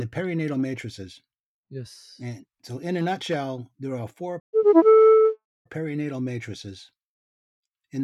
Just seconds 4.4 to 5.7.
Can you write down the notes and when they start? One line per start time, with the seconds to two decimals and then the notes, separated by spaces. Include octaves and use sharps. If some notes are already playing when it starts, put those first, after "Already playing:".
4.54 A4
4.64 G#4
4.74 E4
4.84 A4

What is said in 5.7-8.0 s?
perinatal matrices. In